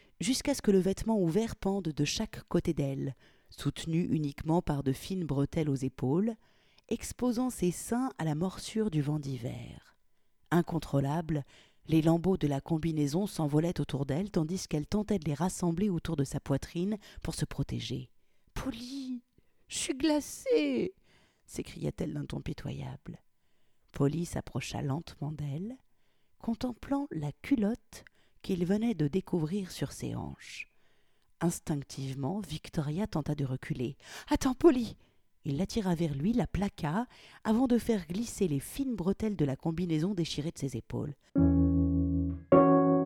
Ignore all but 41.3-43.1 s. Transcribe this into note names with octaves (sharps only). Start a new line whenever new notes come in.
E2 E3 C#4
E3 C#4 F#4 C#5